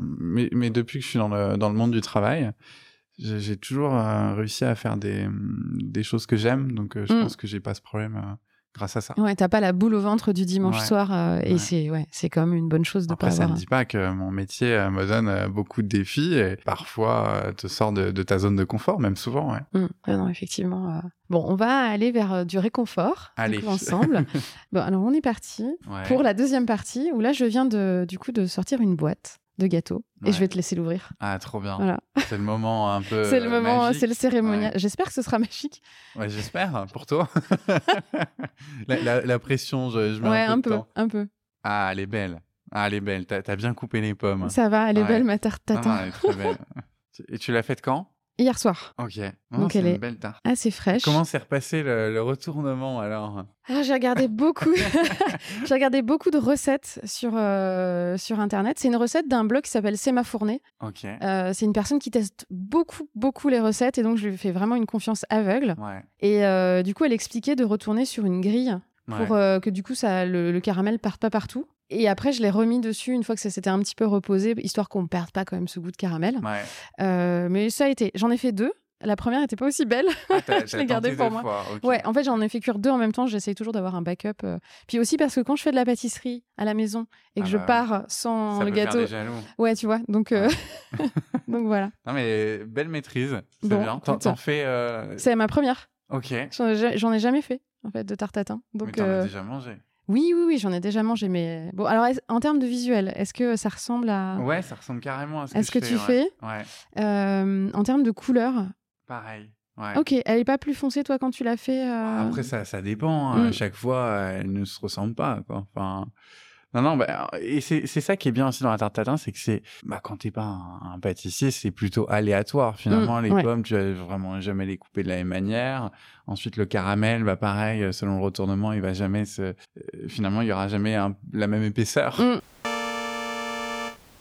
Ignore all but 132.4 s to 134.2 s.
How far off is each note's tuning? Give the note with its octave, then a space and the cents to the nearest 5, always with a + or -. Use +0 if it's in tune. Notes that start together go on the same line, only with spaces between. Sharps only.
A#3 +0 A4 -10 D5 +0